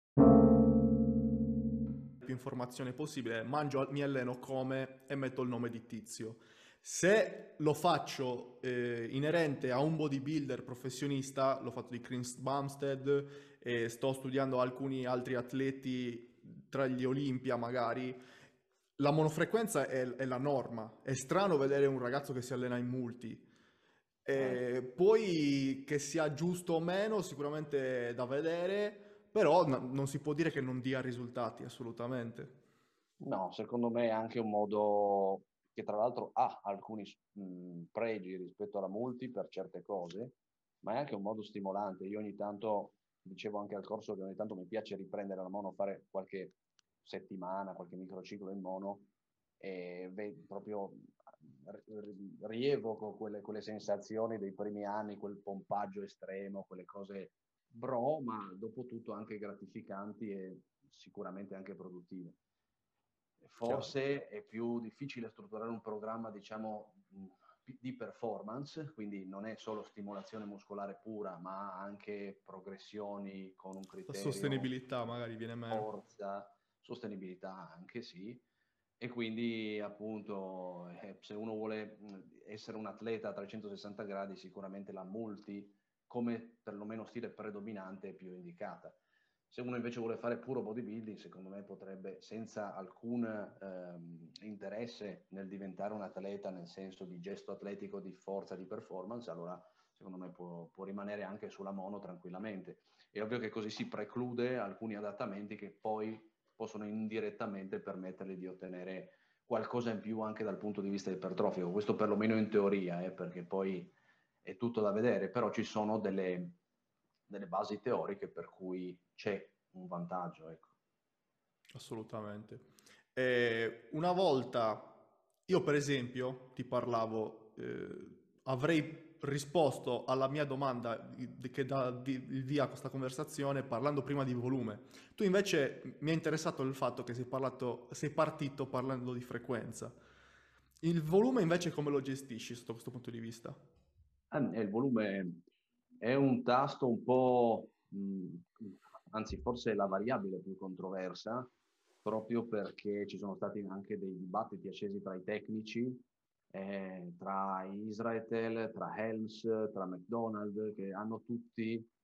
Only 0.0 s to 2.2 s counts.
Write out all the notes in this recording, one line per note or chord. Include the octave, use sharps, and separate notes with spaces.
D2 C#3 A3 A#3 C4